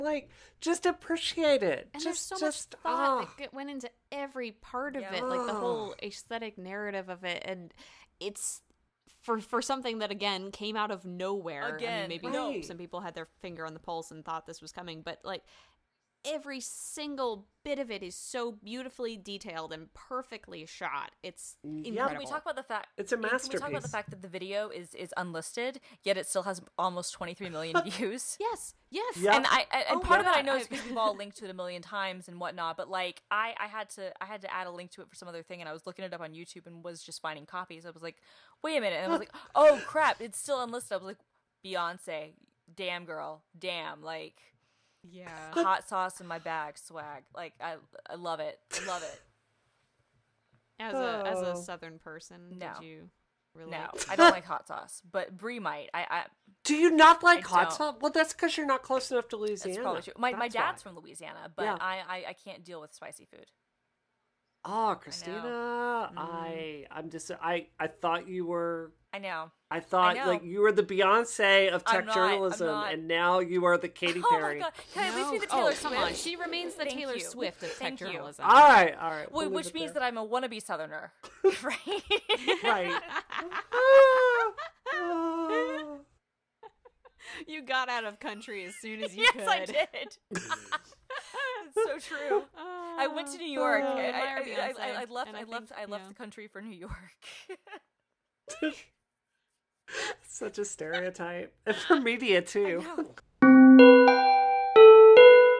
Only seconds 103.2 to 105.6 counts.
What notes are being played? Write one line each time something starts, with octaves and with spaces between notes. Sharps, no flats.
C4
B4
G5
A4
B4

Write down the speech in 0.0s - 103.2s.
like just appreciate it And just there's so just much thought ah. that went into every part of Yeah. it, like the whole aesthetic narrative of it, and it's for for something that again came out of nowhere. I mean, Again, maybe Right. some people had their finger on the pulse and thought this was coming, but like every single bit of it is so beautifully detailed and perfectly shot. It's mm, incredible. Can we talk about the fact It's a Can we talk about the fact that the video is is unlisted, yet it still has almost 23 million views? yes, yes, Yeah. and I, I and Oh, part of it I know is because we've all linked to it a million times and whatnot. But like I, I had to I had to add a link to it for some other thing, and I was looking it up on YouTube and was just finding copies. I was like, wait a minute, and I was like, oh crap, it's still unlisted. I was like, Beyonce, damn girl, damn, like yeah. hot sauce in my bag, swag. Like I I love it, I love it. As a as Oh. a southern person, No. did you relate? No, I don't like hot sauce, but Brie might. I, I do you not like I hot don't. sauce well that's because you're not close enough to Louisiana. that's louisiana probably true. My my dad's why. from Louisiana, but Yeah. I, I I can't deal with spicy food. oh christina Mm-hmm. i i'm just i i thought you were I know. I thought know. like you were the Beyonce of tech not, journalism, and now you are the Katy Oh my Perry. god! Can I at least be the oh, Taylor oh, come Swift? on. She remains the Thank Taylor you. Swift of tech Thank you. journalism. All right, all right. Wh- which means that I'm a wannabe Southerner, right? right. You got out of country as soon as you yes, could. I did. so true. I went to New York. Oh, I, I, I, I, I left. and I, I left. think, I left yeah. the country for New York. Such a stereotype, and for media too.